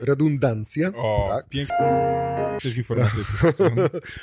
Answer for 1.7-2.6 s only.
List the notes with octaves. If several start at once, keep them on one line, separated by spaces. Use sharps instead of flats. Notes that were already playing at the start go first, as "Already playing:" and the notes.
Already playing: F5
F2 C#3 A#3
G#3 D#5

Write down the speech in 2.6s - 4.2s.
informatyce. stosowne.